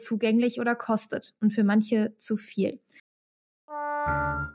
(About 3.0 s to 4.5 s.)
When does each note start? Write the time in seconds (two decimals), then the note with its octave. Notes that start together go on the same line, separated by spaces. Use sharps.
3.70 D4
4.06 D2 C#3 F6